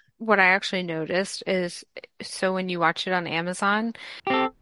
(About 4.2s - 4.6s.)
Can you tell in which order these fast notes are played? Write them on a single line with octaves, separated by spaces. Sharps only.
G4 C4 A4